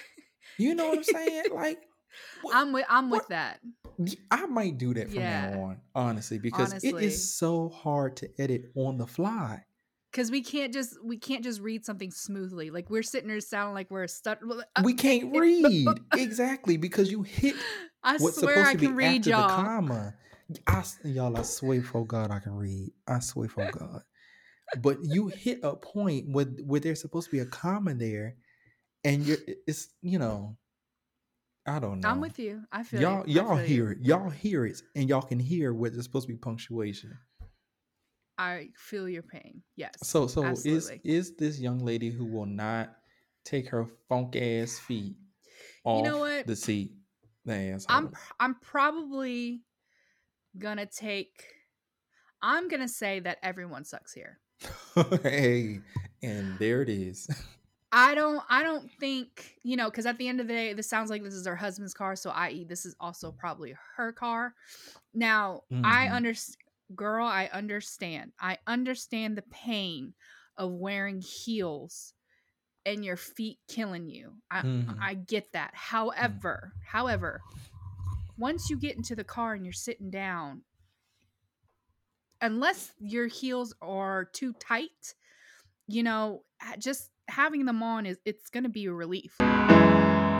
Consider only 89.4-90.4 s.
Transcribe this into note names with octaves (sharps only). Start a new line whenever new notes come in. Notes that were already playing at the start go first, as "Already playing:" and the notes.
Already playing: C#2 B2 G#3 B4
F#2 E3 G#3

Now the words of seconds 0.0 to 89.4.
You know what I'm saying? Like I'm with I'm with that. I might do that from Yeah. now on, honestly, because it Honestly. is so hard to edit on the fly. Cause we can't just we can't just read something smoothly. Like we're sitting there sounding like we're a stut. We can't read exactly because you hit I swear I can read y'all. comma. I, y'all, I swear for God, I can read. I swear for God. But you hit a point where where there's supposed to be a comma there, and you're it's you know, I don't know. I'm with you. I feel y'all. you. I Y'all feel you. hear it. Y'all hear it, and y'all can hear where there's supposed to be punctuation. I feel your pain. Yes. So so is absolutely. is this young lady who will not take her funk ass feet off know what? the seat? The. I'm I'm probably gonna take. I'm gonna say that everyone sucks here. hey, and there it is. I don't I don't think, you know, because at the end of the day, this sounds like this is her husband's car, so i.e. this is also probably her car. Now, I Mhm. understand girl, I understand. I understand the pain of wearing heels and your feet killing you. I Mhm. I get that. However, however, once you get into the car and you're sitting down, unless your heels are too tight, you know, just having them on is it's going to be a relief.